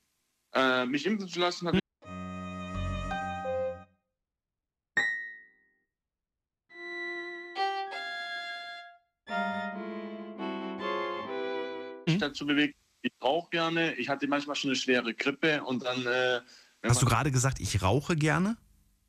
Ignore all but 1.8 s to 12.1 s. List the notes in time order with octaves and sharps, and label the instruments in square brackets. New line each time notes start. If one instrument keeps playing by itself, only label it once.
[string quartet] F#2 D#5
[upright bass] F1 [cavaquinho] D5
[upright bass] F2 [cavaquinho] G5
[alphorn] C5
[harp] A#6 B6
[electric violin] F4 B6
[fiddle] G4
[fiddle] F5 [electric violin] G#6
[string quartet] G3 G#3 D#5 F5 A#5 A6
G#3 A3 E4 F4
G3 C4 E4 F#4 A4
F4 G#4 C5 C#5 A5 C6
C4 E4 G4 B4